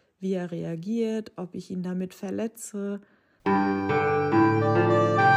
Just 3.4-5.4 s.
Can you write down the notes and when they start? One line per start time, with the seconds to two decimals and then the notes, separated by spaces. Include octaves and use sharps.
3.46 G2 G5
3.89 D3 G5
4.32 A2 G5
4.61 D5
4.75 F3
4.89 D5
5.18 C3 G5